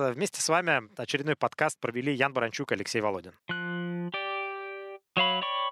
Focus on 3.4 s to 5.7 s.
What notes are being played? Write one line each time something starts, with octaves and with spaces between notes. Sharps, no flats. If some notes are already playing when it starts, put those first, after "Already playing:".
F3 F#6
G4 D5
F#3 C#5 F5 B5
C#5 D5 G5 B5 C#6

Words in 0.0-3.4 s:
Вместе с вами очередной подкаст провели Ян Баранчук и Алексей Володин.